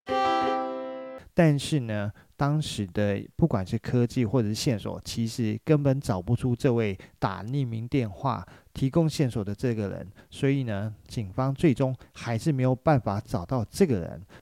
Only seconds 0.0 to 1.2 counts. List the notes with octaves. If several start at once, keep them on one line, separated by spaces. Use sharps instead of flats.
C4 G4
E4
C4